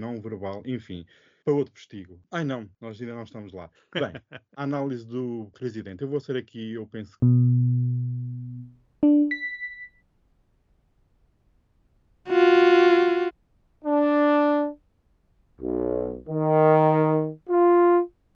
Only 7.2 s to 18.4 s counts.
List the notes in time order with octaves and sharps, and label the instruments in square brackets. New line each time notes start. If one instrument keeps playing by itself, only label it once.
[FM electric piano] B2
D4
B6
[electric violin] F4 F#4
[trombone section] D4
B1
D#3
F4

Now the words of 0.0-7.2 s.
não verbal, enfim para outro postigo. Ai não, nós ainda não estamos lá. Bem, a análise do presidente. Eu vou ser aqui, eu penso